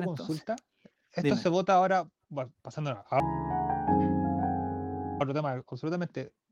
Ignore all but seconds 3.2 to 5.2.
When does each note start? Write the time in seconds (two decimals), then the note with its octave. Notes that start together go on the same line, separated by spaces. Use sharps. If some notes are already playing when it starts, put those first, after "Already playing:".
Already playing: D2 C#3 E3 G#3 G#5 A#5 B5
3.50 F#5
3.70 G5
3.87 F#2 D#3 G#3 C4 G#5
4.24 F5
4.39 F#5
4.43 G5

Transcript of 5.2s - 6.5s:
otro tema, absolutamente.